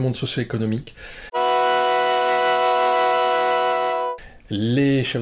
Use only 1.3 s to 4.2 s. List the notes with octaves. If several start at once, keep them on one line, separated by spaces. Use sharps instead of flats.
F#4 B4 E5